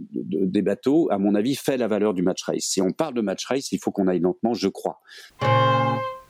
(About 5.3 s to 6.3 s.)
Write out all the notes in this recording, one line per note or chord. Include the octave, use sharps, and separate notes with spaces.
A#2 C#3 C5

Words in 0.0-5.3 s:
des bateaux, à mon avis, fait la valeur du match race. Si on parle de match race, il faut qu'on aille lentement, je crois.